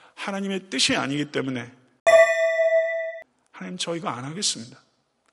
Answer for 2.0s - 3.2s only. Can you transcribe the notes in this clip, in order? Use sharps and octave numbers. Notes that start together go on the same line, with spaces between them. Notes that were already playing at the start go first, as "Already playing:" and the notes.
E5 B6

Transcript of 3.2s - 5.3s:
하나님 저 이거 안 하겠습니다.